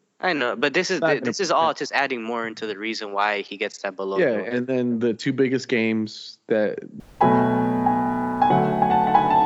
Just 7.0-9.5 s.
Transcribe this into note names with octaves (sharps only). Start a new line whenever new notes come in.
B2 F#3 A3 G#5 B5
G#5
G#5
D3 F#3 A3 F#5
G#5
F#5 A5
F#5 A5
G#5 B5
A5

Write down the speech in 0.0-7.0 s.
I know, but this is this is all just adding more into the reason why he gets that below. Yeah, and then the two biggest games that